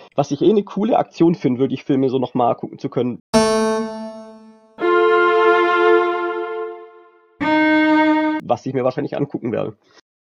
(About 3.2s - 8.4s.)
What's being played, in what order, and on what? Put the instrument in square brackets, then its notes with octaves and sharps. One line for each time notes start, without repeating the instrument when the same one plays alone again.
[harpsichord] A3
[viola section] F4 A4
[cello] D#4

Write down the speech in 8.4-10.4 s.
was ich mir wahrscheinlich angucken werde.